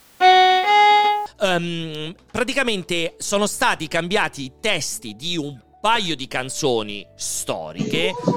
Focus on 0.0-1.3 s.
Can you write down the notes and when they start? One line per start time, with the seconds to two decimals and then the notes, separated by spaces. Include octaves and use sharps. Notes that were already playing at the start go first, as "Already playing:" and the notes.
0.21 F#4
0.65 G#4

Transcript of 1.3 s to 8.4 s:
ehm, praticamente sono stati cambiati i testi di un paio di canzoni storiche.